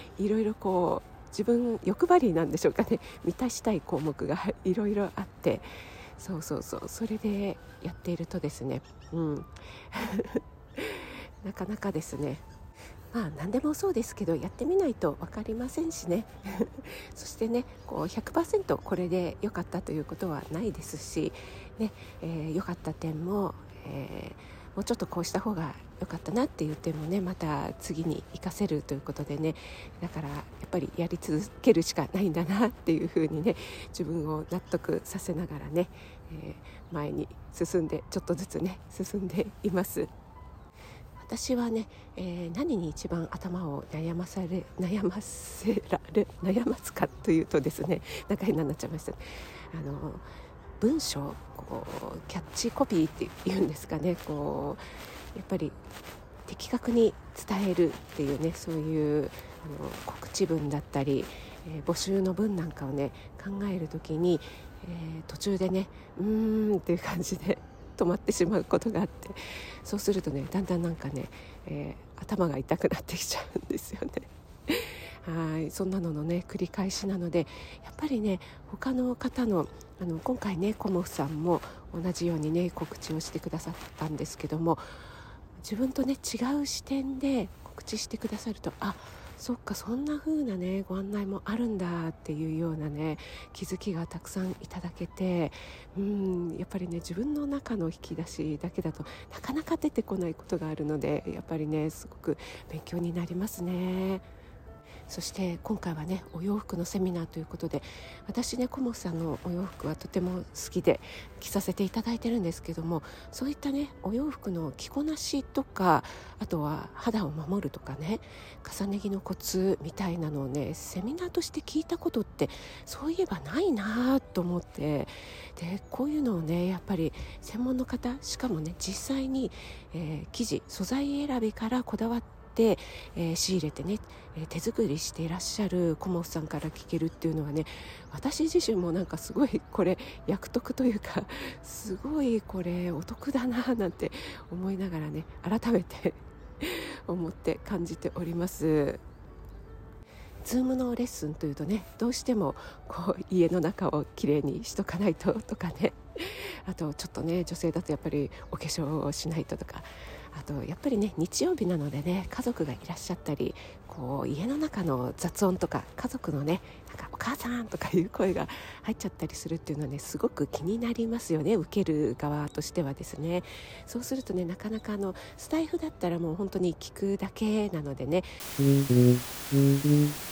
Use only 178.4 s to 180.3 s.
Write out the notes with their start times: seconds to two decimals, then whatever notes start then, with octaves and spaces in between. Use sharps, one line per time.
178.59 C#3
178.90 B2
179.52 C#3
179.84 D3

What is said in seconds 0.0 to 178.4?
いろいろこう自分欲張りなんでしょうかね。満たしたい項目がいろいろあってそうそうそう。それでやっているとですね。うん。なかなかですね。まあ何でもそうですけどやってみないと分かりませんしね。そしてねこう100%これで良かったということはないですし ね、えー、かった点も、えー、もうちょっとこうした方が良かったなっていう点もねまた次に活かせるということでねだからやっぱりやり続けるしかないんだなっていうふうにね自分を納得させながらね、えー、前に進んでちょっとずつね進んでいます。私はね、えー、何に一番頭を悩まされ悩ませられ悩ますかというとですねなんか変なになっちゃいました、ね、あの文章こうキャッチコピーっていうんですかねこうやっぱり的確に伝えるっていうねそういうあの告知文だったり、えー、募集の文なんかをね考える時に、えー、途中でねうーんっていう感じで止まってしまうことがあってそうするとねだんだんなんかね、えー、頭が痛くなってきちゃうんですよね。はいそんなののね繰り返しなのでやっぱりね他の方のあの今回ねコモフさんも同じようにね告知をしてくださったんですけども自分とね違う視点で告知してくださるとあそっかそんな風なねご案内もあるんだっていうようなね気づきがたくさんいただけてうんやっぱりね自分の中の引き出しだけだとなかなか出てこないことがあるのでやっぱりねすごく勉強になりますね。そして今回はねお洋服のセミナーということで私ねコモさんのお洋服はとても好きで着させていただいてるんですけどもそういったねお洋服の着こなしとかあとは肌を守るとかね重ね着のコツみたいなのをねセミナーとして聞いたことってそういえばないなと思ってでこういうのをねやっぱり専門の方しかもね実際に、えー、生地素材選びからこだわって、えー、仕入れてね、えー、手作りしていらっしゃるコモフさんから聞けるっていうのはね私自身もなんかすごいこれ役得というかすごいこれお得だななんて思いながらね改めて思って感じております。ズームのレッスンというとねどうしてもこう家の中をきれいにしとかないととかねあとちょっとね女性だとやっぱりお化粧をしないととかあとやっぱりね日曜日なのでね家族がいらっしゃったりこう家の中の雑音とか家族のねなんかお母さんとかいう声が入っちゃったりするっていうのはねすごく気になりますよね受ける側としてはですねそうするとねなかなかあのスタイフだったらもう本当に聞くだけなのでね